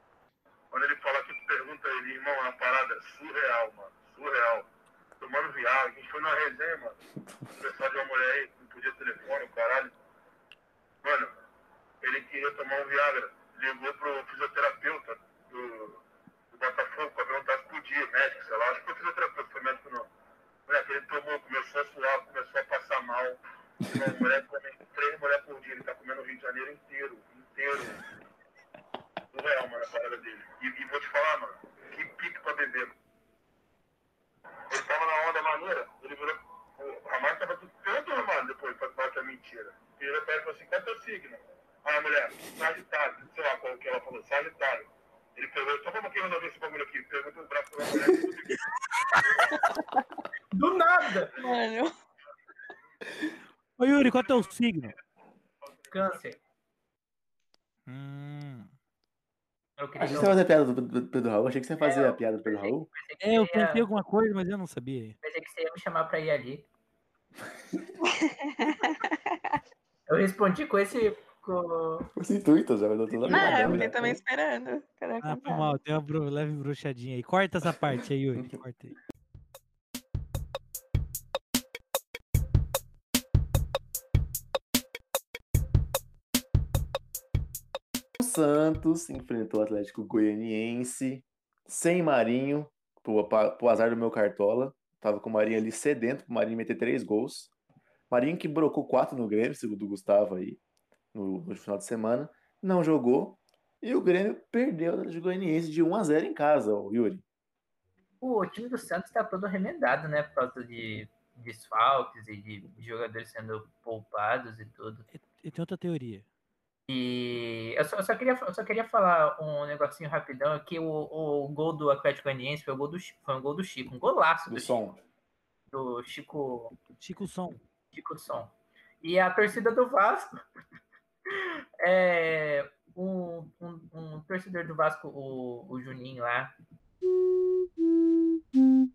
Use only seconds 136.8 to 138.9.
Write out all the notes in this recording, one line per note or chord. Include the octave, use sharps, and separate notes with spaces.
F#4
E4
C4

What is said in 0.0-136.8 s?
Quando ele fala que tu pergunta ele, irmão, é uma parada surreal, mano. Surreal. Tomando viagem, a gente foi numa resenha, mano. O pessoal de uma mulher aí, não podia telefone, caralho. Mano, ele queria tomar um Viagra. Ligou pro fisioterapeuta do, do Botafogo pra perguntar se podia, médico, sei lá. Acho que foi fisioterapeuta, foi médico não. Moleque, ele tomou, começou a suar, começou a passar mal. Uma mulher come três mulheres por dia, ele tá comendo o Rio de Janeiro inteiro, inteiro. Surreal, mano, a parada dele. E, e vou te falar, mano, que pique pra beber. Ele tava na onda maneira, ele virou. O Ramalho tava tudo tanto, Ramalho, depois, pra falar que é mentira. Ele virou pra ele e falou assim: qual é teu signo? Ah, mulher, Sagitário, sei lá qual que ela falou, Sagitário. Ele pegou, só vamos aqui resolver esse bagulho aqui. Pergunta o braço da mulher. do nada. Mano, Ô Yuri, qual é o teu signo? Câncer. Hum. Eu queria Achei que você ia fazer a piada do, do Pedro Raul. Achei que você ia fazer É, a piada do Pedro Raul. pensei que, É, eu tentei alguma coisa, mas eu não sabia. pensei que você ia me chamar pra ir ali. Eu respondi com esse, ficou. Os intuitos, já mandou tudo Não, é, na porque também esperando. Cadê a Ah, foi mal, tem uma bru- leve bruxadinha aí. Corta essa parte aí, Yuri. Corta aí. O Santos enfrentou o Atlético Goianiense sem Marinho, pro, pro azar do meu cartola. Tava com o Marinho ali sedento pro Marinho meter três gols. Marinho que brocou quatro no Grêmio, segundo o Gustavo aí, no, no final de semana. Não jogou. E o Grêmio perdeu o Atlético Goianiense de 1 a 0 em casa, ô, Yuri. O time do Santos tá todo remendado, né? Por causa de desfalques e de jogadores sendo poupados e tudo. E tem outra teoria. E eu só, eu só queria, eu só queria falar um negocinho rapidão, que o, o gol do Atlético Goianiense foi, o gol do, Chi- foi um gol do Chico, um golaço do, Do Chico, som. do Chico, Chico Som. Chico Som. E a torcida do Vasco, é, um, um, um torcedor do Vasco, o, o Juninho lá,